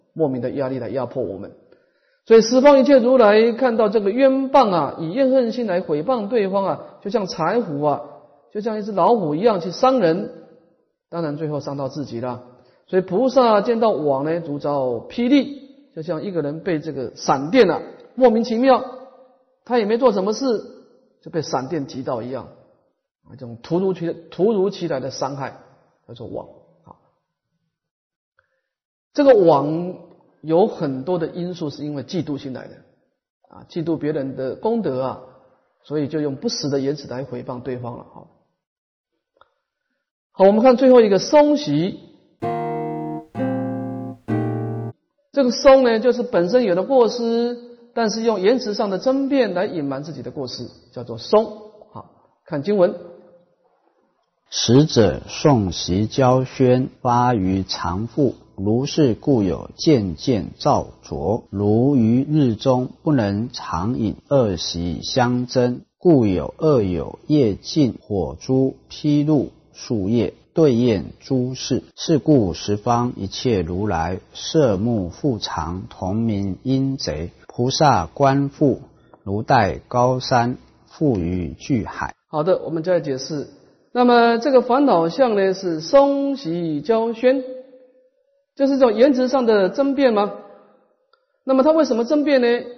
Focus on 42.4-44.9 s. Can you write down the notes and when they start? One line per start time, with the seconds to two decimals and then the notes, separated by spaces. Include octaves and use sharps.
42.42 D#3 A#3 F4
43.35 A#2 G3 C4
44.28 A#2 A3 D#4 G4